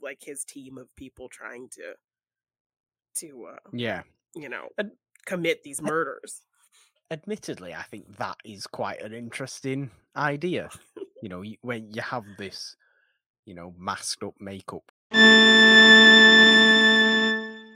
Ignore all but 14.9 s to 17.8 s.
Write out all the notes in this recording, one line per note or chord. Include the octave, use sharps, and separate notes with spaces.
A3 A6